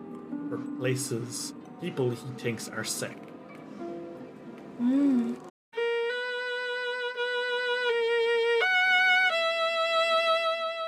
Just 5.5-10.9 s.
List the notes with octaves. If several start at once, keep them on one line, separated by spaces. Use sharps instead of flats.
A#4
B4
B4
A#4
F#5
E5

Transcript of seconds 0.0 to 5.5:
for places, people he thinks are sick. Mm.